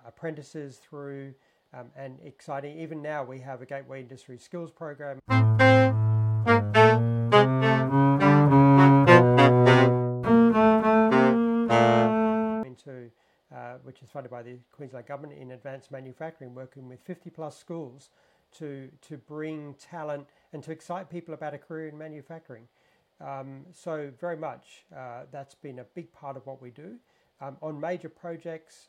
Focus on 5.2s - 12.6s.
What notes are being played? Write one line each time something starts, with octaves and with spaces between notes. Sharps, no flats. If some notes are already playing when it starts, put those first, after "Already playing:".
A2 C4
A2 C4
A2
G#2 A#3
A#2 A3
C3 G#3
A3
C#3
D3 G3
C#3
F#3
B2 F3
C#3
C3
A#3
A3
A3
C3 A#3
A#2 A3